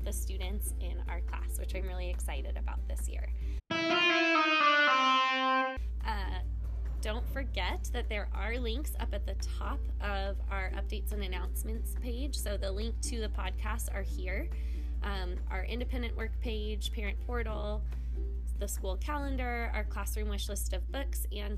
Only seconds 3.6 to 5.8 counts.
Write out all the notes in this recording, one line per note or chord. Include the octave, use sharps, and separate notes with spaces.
E4
F4
E4
D#4
D4
C4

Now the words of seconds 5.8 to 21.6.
Uh, don't forget that there are links up at the top of our updates and announcements page. So the link to the podcast are here. Um, our independent work page, parent portal, the school calendar, our classroom wish list of books, and